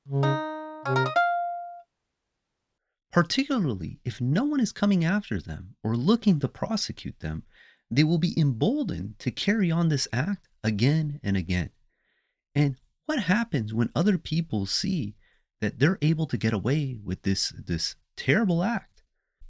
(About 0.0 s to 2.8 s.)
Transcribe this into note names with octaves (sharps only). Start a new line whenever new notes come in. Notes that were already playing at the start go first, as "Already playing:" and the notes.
C#3
D#4
C3 C#4
A#4
D#5
F5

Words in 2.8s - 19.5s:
particularly if no one is coming after them or looking to prosecute them. They will be emboldened to carry on this act again and again. And what happens when other people see that they're able to get away with this, this terrible act?